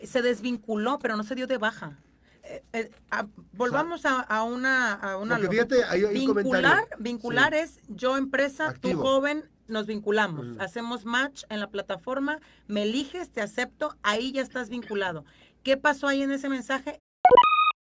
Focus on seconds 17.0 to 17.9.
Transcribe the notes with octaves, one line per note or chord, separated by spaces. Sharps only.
F#5
B4
B5
D#6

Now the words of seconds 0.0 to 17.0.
se desvinculó, pero no se dio de baja. Eh, eh, a- volvamos a, a una, a una Porque lógica. fíjate, hay, hay un comentario. Vincular, vincular Sí. es yo empresa, Activo. tú joven, nos vinculamos, hacemos match en la plataforma, me eliges, te acepto, ahí ya estás vinculado. ¿Qué pasó ahí en ese mensaje?